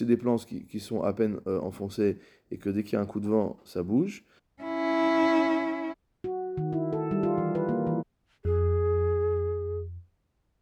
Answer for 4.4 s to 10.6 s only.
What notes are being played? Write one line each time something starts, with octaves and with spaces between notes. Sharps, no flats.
C#4 E4
F#4
D#3
E4
A4
G3
F4
E3
B4
A#3
E3
F2 G#4